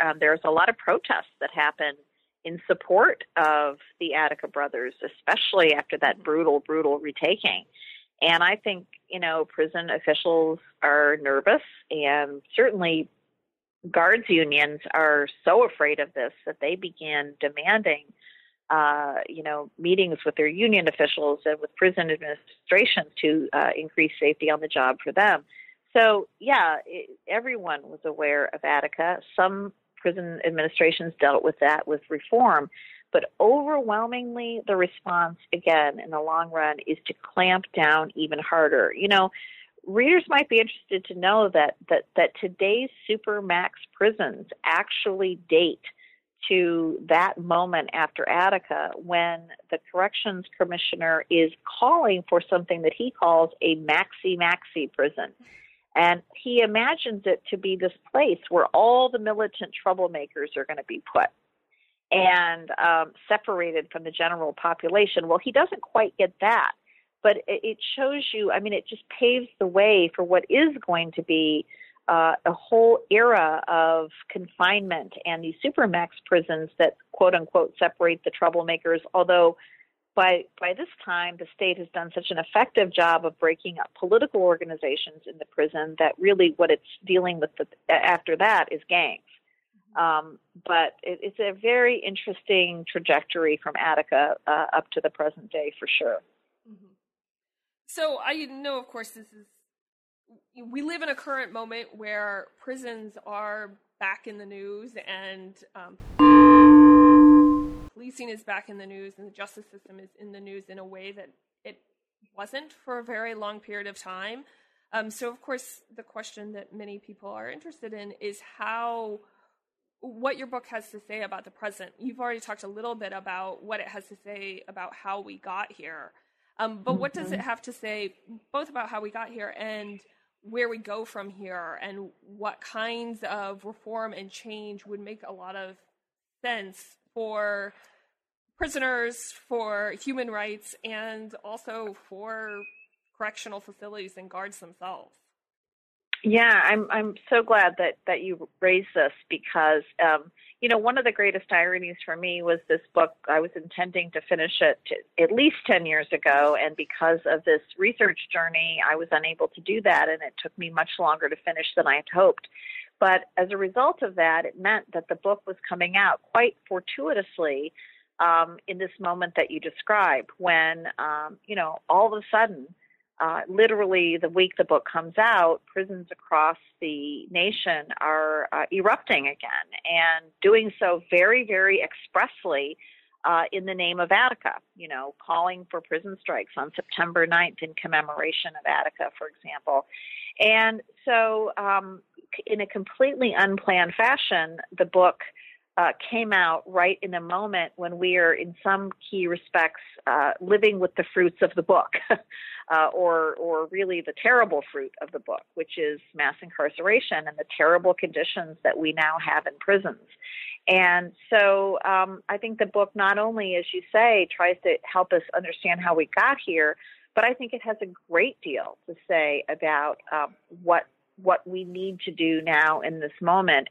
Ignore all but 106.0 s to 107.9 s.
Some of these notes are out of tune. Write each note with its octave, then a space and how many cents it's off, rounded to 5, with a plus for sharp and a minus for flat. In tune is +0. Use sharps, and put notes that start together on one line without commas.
D4 +25 B4 +0 C6 +0